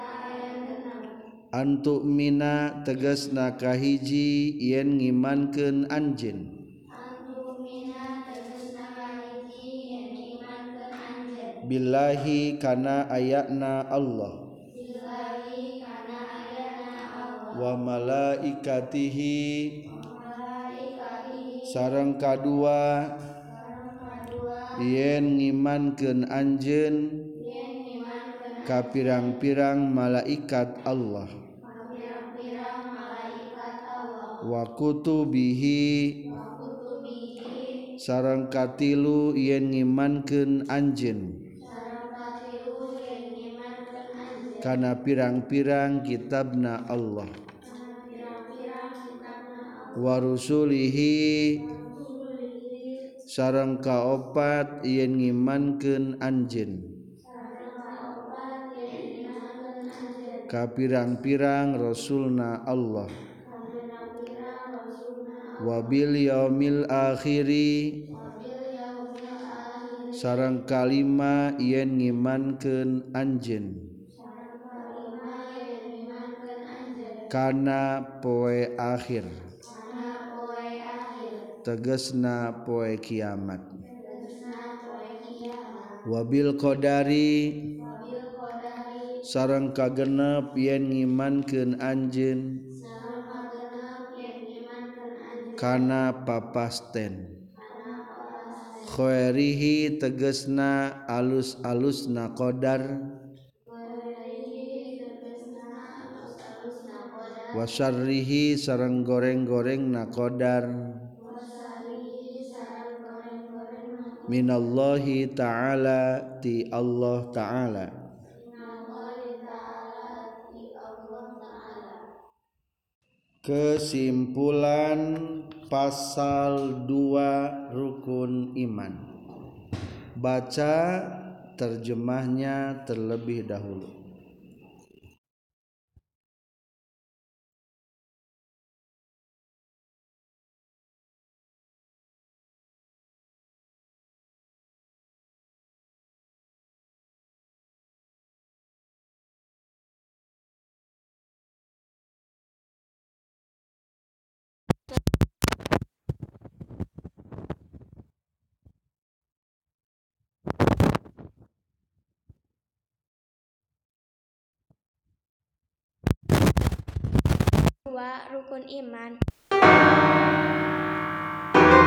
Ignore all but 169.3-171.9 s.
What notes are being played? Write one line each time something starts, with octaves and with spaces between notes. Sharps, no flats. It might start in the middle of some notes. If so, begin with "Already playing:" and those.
G4
A1 G2 D#3 F#3 D#4 F#4
E2 D#3 F#3 G4 B4
C5